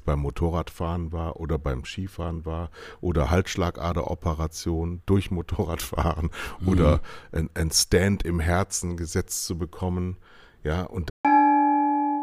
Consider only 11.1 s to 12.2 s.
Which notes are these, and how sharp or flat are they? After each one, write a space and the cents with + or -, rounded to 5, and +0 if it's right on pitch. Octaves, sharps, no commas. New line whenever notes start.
D4 +0 G#5 +45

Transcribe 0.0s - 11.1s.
beim Motorradfahren war oder beim Skifahren war oder Halsschlagaderoperation durch Motorradfahren mhm. oder ein, ein Stand im Herzen gesetzt zu bekommen. Ja, und